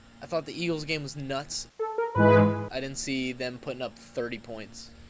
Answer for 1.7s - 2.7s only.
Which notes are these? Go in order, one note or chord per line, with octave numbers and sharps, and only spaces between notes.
A4
A#4
G#2 E3 G#3 B4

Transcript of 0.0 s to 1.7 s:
I thought the Eagles game was nuts.